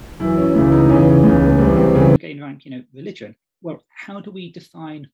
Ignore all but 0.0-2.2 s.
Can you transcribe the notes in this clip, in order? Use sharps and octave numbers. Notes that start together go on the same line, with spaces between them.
F#2 E3 E4
C#4
C#2 C#3 E3 E4
D#4
E2 C#3 E3 C#4
C#2 C#3 E3
C2 C3 E3 C4
C4
C#3 E3